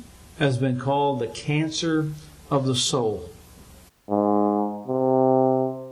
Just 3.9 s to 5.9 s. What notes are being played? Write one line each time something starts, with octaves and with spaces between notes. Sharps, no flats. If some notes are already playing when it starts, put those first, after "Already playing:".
G#2
C3